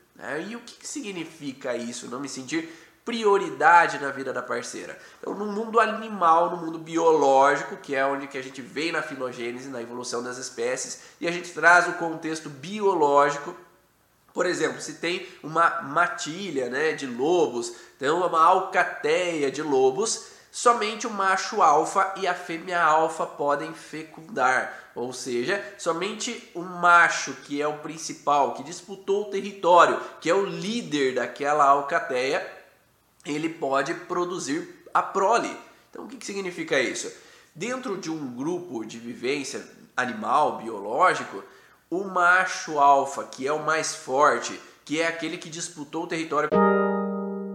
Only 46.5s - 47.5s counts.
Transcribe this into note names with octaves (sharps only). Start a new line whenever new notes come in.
G3 G#4 A#4 D#5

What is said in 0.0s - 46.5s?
Né? E o que, significa isso? Não me sentir prioridade na vida da parceira. Então, no mundo animal, no mundo biológico, que é onde que a gente vem na filogênese, na evolução das espécies, e a gente traz o contexto biológico. Por exemplo, se tem uma matilha né, de lobos, então uma alcateia de lobos, somente o macho alfa e a fêmea alfa podem fecundar. Ou seja, somente o macho, que é o principal, que disputou o território, que é o líder daquela alcateia, ele pode produzir a prole. Então, o que, que significa isso? Dentro de um grupo de vivência animal, biológico, o macho alfa, que é o mais forte, que é aquele que disputou o território